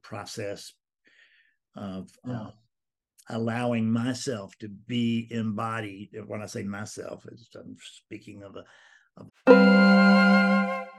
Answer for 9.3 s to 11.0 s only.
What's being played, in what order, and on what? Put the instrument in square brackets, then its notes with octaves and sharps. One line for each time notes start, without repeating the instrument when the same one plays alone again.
[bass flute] G3 [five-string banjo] C4 B4 [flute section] C5 F5 G5 [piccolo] F6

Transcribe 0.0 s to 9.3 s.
process of yeah. uh, allowing myself to be embodied. When I say myself, I'm speaking of a of